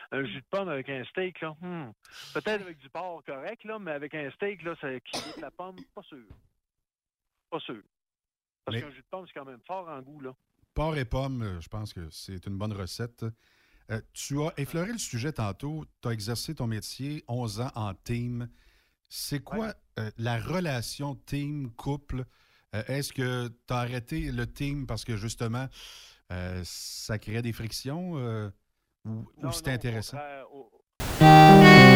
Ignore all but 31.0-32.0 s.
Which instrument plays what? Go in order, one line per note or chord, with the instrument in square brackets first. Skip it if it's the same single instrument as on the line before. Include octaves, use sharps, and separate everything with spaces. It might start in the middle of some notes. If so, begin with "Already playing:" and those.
[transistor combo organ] D#3 [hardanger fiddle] G4
[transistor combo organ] G3
[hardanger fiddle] F#4
[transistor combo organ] C3